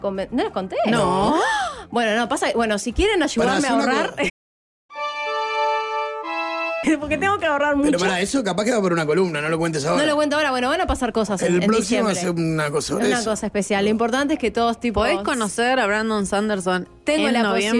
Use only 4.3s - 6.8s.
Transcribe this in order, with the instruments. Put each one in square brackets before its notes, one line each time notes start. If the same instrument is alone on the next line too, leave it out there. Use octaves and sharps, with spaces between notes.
[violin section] D5 A5 D6
[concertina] A4
[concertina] E4 C6 [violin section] E5 G#5 E6